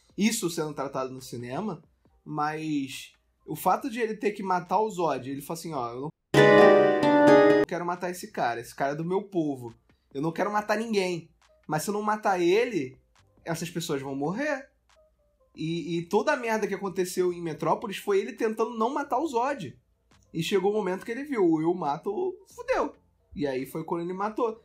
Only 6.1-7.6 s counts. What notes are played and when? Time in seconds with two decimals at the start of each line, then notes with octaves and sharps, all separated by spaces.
6.34 G#3 D#4 B4 D5
6.58 F#4 G4
7.03 D4
7.27 D#4 G#4
7.50 G#4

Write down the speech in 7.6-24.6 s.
quero matar esse cara, esse cara é do meu povo. Eu não quero matar ninguém. Mas se eu não matar ele, essas pessoas vão morrer. E, e toda a merda que aconteceu em Metrópolis foi ele tentando não matar o Zod. E chegou o momento que ele viu, o Will mato, fudeu. E aí foi quando ele matou.